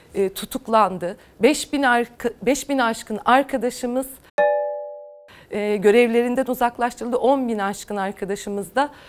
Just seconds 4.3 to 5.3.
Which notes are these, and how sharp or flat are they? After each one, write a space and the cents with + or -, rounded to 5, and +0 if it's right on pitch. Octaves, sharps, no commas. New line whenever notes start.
B4 +10 D5 +0 G#5 +0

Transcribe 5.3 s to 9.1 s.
e, görevlerinden uzaklaştırıldı. 10 bin aşkın arkadaşımız da